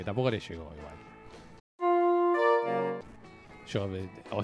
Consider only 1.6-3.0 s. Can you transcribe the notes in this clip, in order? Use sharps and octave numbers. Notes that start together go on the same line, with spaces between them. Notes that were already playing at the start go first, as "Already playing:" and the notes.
F4
A#4 D5
C#3 F#3 A#3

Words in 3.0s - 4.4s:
Yo, eh, o